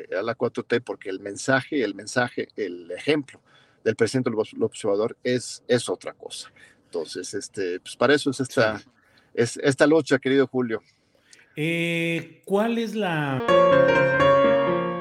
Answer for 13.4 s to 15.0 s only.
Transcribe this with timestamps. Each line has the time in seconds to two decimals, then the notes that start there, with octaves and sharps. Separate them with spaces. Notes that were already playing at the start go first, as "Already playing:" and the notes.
Already playing: A#3
13.48 F3 C#5
13.71 C#3 C5
13.88 A#4
13.95 C#3 C5
14.14 C5
14.19 C#3 C#5
14.44 A#3
14.67 F3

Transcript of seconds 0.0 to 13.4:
a la 4T, porque el mensaje, el mensaje, el ejemplo del presidente del observador es, es otra cosa. Entonces, este, pues para eso es esta, es esta lucha, querido Julio. Eh, ¿Cuál es la...